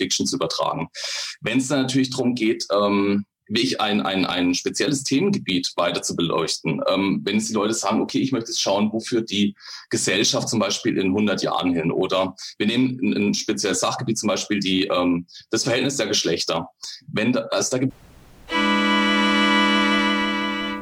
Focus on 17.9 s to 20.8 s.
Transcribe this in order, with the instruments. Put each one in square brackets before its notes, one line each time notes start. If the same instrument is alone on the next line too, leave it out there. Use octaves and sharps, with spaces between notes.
[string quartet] G#3 D4 E4 B4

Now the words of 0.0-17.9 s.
Fiction zu übertragen. Wenn es dann natürlich darum geht, ähm, wie ein, ein, ein spezielles Themengebiet weiter zu beleuchten. Ähm, wenn jetzt die Leute sagen, okay, ich möchte schauen, wofür die Gesellschaft zum Beispiel in 100 Jahren hin oder wir nehmen ein, ein spezielles Sachgebiet zum Beispiel die, ähm, das Verhältnis der Geschlechter. Wenn da, also da gibt